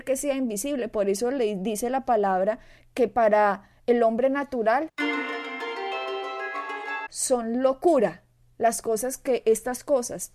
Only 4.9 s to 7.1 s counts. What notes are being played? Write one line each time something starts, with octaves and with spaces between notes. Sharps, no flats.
D4 F4 A#4
C4
F4 A#4
C4
F4 A#4
G4
C5 E5
G4
C5 E5
G#4
C#5 E5 A5
G#4
C#5 E5 A5